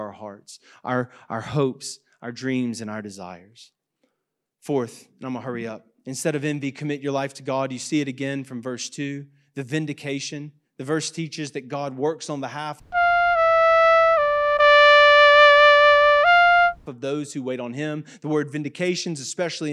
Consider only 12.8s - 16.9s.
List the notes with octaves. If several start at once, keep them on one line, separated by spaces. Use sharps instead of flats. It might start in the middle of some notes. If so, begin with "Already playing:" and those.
F5
E5
D5
D5
F5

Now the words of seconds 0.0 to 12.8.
our hearts, our, our hopes, our dreams, and our desires. Fourth, and I'm going to hurry up. Instead of envy, commit your life to God. You see it again from verse 2, the vindication. The verse teaches that God works on behalf